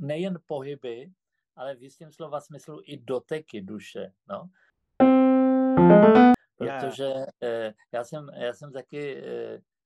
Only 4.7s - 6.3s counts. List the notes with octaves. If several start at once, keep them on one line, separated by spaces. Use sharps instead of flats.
C4
F3
G#3
A3
B3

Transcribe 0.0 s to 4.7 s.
nejen pohyby, ale v jistém slova smyslu i doteky duše, no.